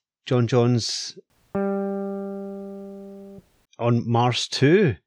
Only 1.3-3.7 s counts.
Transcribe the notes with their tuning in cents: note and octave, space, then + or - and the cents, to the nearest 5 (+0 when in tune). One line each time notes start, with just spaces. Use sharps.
G3 +10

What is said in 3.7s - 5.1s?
on Mars 2.